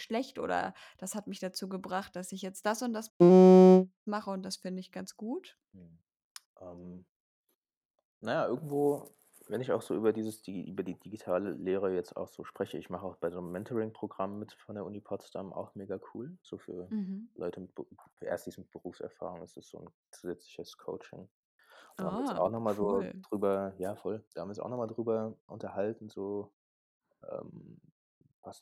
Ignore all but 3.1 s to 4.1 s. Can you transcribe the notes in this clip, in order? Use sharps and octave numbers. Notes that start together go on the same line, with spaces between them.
F3
F#3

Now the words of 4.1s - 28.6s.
mache und das finde ich ganz gut?“ Mhm. Ähm na ja, irgendwo, wenn ich auch so über dieses die über die digitale Lehre jetzt auch so spreche ich mache auch bei so 'nem Mentoring-Programm mit von der Uni Potsdam, auch mega cool, so für Mhm. Leute mit Erstis mit Berufserfahrung ist das so 'n zusätzliches Coaching. Da haben wir uns Ah, auch noch mal so cool. drüber ja, voll. Da haben wir uns auch noch mal drüber unterhalten, so, ähm, was